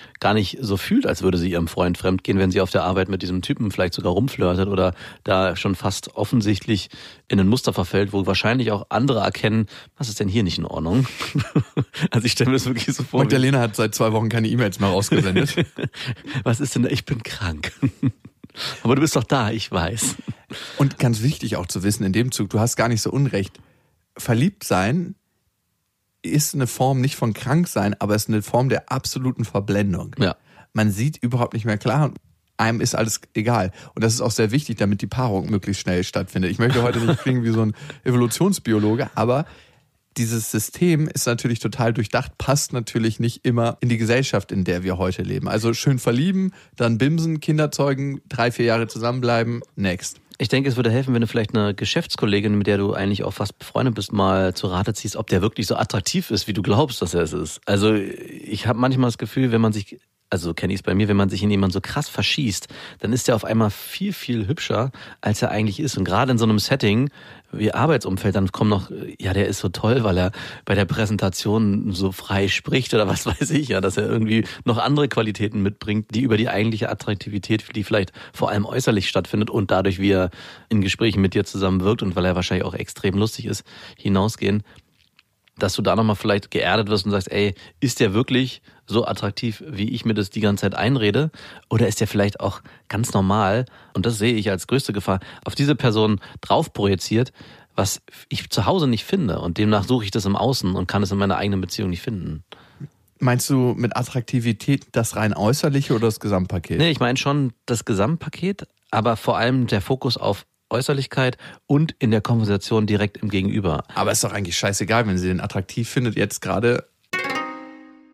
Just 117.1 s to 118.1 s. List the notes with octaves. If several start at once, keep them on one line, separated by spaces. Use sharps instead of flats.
F#4
C5
C#4
C4
D#4